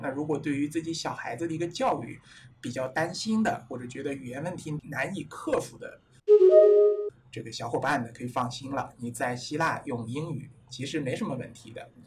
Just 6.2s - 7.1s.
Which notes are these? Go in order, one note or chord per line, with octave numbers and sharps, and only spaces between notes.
G#4
F#4
D#5
G#4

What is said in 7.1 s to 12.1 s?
这个小伙伴呢，可以放心了。你在希腊用英语其实没什么问题的，